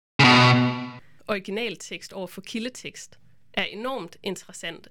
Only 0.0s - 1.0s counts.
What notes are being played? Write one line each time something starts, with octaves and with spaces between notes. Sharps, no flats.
C#3
B2